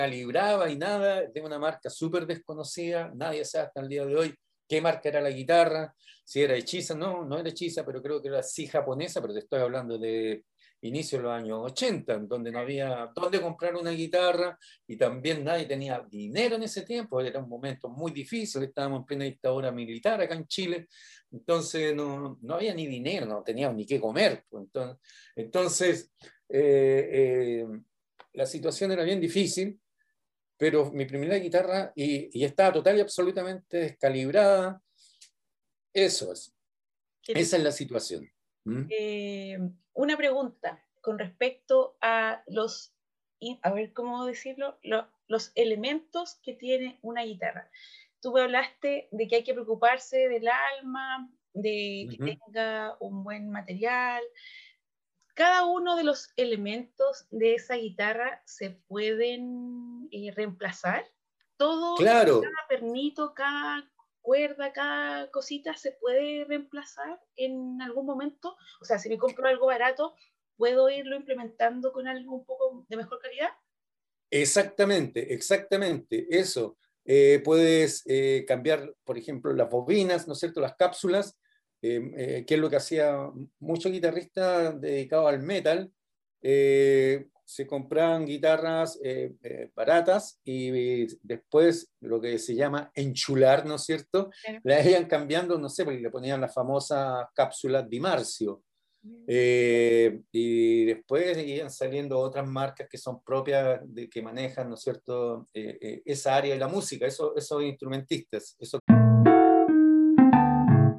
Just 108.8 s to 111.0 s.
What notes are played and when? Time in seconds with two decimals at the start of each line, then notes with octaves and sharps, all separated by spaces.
108.90 A#2 A3
109.26 E4 F#4 A4 F5 F#5
109.68 D#4
110.18 C4
110.33 D2 B3 G5 A5
110.68 A2 C#3 F3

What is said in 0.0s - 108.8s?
calibraba y nada, de una marca súper desconocida, nadie sabe hasta el día de hoy qué marca era la guitarra, si era hechiza, no, no era hechiza, pero creo que era sí japonesa, pero te estoy hablando de inicio de los años 80, donde no había dónde comprar una guitarra y también nadie tenía dinero en ese tiempo, era un momento muy difícil, estábamos en plena dictadura militar acá en Chile, entonces no, no había ni dinero, no teníamos ni qué comer. Pues, entonces, entonces eh, eh, la situación era bien difícil, pero mi primera guitarra, y, y estaba total y absolutamente descalibrada, eso es. Esa es la situación. ¿Mm? Eh, una pregunta con respecto a los, a ver cómo decirlo, los elementos que tiene una guitarra. Tú me hablaste de que hay que preocuparse del alma, de que tenga un buen material. Cada uno de los elementos de esa guitarra se pueden eh, reemplazar. Todo, claro. cada pernito, cada cuerda, cada cosita se puede reemplazar en algún momento. O sea, si me compro algo barato, ¿puedo irlo implementando con algo un poco de mejor calidad? Exactamente, exactamente, eso. Eh, puedes eh, cambiar, por ejemplo, las bobinas, ¿no es cierto?, las cápsulas, eh, que es lo que hacía muchos guitarristas dedicados al metal, se compraban guitarras eh, eh, baratas y, después lo que se llama enchular, ¿no es cierto? La iban cambiando, no sé, porque le ponían la famosa cápsula Di Marcio. Eh, y después iban saliendo otras marcas que son propias, de, que manejan, ¿no es cierto?, esa área de la música, esos, esos instrumentistas, esos